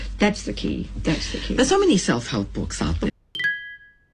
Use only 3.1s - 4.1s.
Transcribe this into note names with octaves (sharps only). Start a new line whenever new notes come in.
G#6 B6 G7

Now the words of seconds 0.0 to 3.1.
That's the key. That's the key. There's so many self-help books out there.